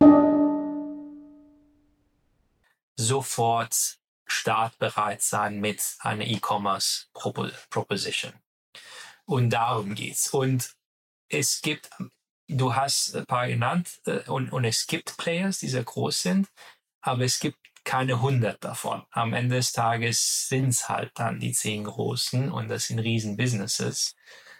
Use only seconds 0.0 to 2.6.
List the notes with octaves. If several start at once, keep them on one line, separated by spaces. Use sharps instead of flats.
D4 D#5